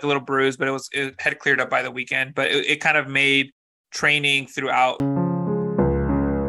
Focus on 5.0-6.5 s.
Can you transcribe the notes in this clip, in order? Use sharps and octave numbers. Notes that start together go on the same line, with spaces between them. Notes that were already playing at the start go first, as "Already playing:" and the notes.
Already playing: C#3
F3
G#3
C#2
C#3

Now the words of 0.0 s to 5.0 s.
a little bruise, but it was it had cleared up by the weekend. But it, it kind of made training throughout